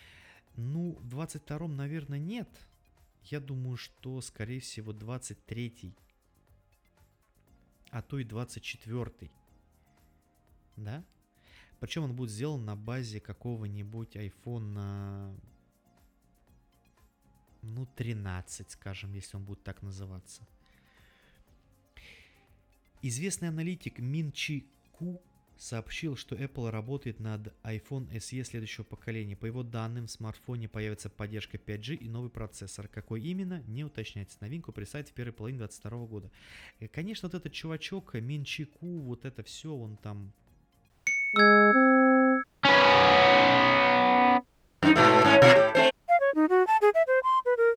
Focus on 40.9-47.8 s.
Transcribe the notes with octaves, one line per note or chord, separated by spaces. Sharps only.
C#7
G#3 E6 G#6
C4
B3 C#4
F#2 D#4
G#2 B2 A3
G#2 C#4
B2 F4
A2 G4
A3 C4 C5
F5
C#5
D#4
F#4
A5
G#4
E5
C5
C6
B4
A#4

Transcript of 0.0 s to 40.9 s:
Ну, в 22-м, наверное, нет. Я думаю, что, скорее всего, 23-й. А то и 24-й. Да? Причем он будет сделан на базе какого-нибудь iPhone, ну, 13, скажем, если он будет так называться. Известный аналитик Мин Чи Ку сообщил, что Apple работает над iPhone SE следующего поколения. По его данным, в смартфоне появится поддержка 5G и новый процессор. Какой именно, не уточняется. Новинку представит в первой половине 2022 года. И, конечно, вот этот чувачок, Мин Чи Ку, вот это все, он там